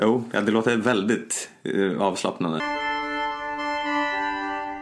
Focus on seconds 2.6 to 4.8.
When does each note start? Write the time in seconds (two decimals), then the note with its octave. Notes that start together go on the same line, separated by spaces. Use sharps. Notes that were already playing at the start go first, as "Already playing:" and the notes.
Already playing: D4 C6
2.75 A4
3.02 D4
3.30 D4
3.58 D4 C6
3.85 D4 B5
4.13 G4
4.40 D4